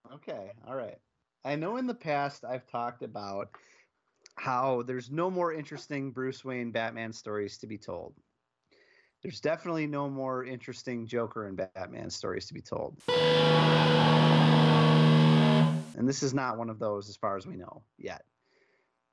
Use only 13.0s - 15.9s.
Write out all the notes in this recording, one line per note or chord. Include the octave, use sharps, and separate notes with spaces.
D#2 B4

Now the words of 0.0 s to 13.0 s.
Okay, all right. I know in the past I've talked about how there's no more interesting Bruce Wayne Batman stories to be told. There's definitely no more interesting Joker and Batman stories to be told.